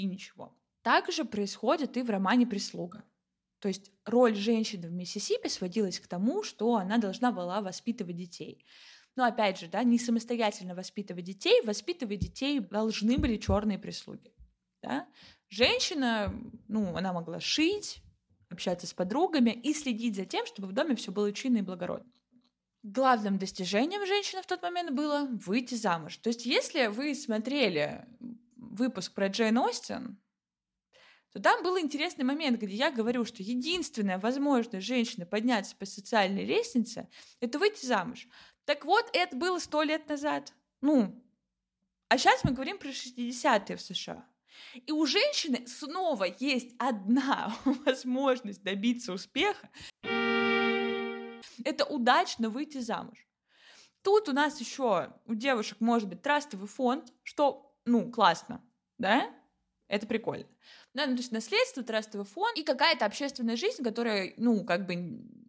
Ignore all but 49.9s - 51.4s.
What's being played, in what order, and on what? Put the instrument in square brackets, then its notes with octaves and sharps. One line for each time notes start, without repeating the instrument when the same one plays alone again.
[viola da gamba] A#3 G4 A#4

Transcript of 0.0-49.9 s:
ничего. Также происходит и в романе «Прислуга». То есть роль женщины в Миссисипи сводилась к тому, что она должна была воспитывать детей. Но опять же, да, не самостоятельно воспитывать детей, воспитывать детей должны были черные прислуги. Да? Женщина, ну, она могла шить, общаться с подругами и следить за тем, чтобы в доме все было чинно и благородно. Главным достижением женщины в тот момент было выйти замуж. То есть, если вы смотрели выпуск про Джейн Остин, то там был интересный момент, где я говорю, что единственная возможность женщины подняться по социальной лестнице— это выйти замуж. Так вот, это было сто лет назад. Ну, а сейчас мы говорим про 60-е в США. И у женщины снова есть одна возможность добиться успеха—